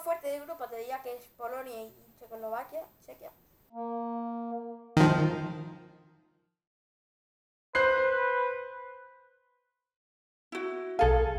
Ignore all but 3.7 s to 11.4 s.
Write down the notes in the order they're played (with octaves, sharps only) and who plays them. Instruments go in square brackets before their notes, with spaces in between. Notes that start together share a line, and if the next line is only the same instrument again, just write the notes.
[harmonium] A#3
[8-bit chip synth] D#3 F3
[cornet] B4 [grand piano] C5 F#6 C7
[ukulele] E4 F#4
[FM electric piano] B1 F5 [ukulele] G#4 A4